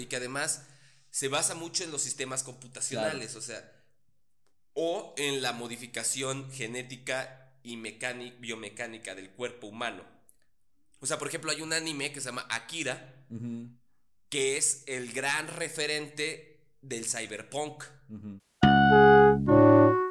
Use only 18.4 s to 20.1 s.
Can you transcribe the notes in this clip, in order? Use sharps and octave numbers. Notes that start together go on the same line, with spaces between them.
C#2 F#5
G#4
A2 D4 F#4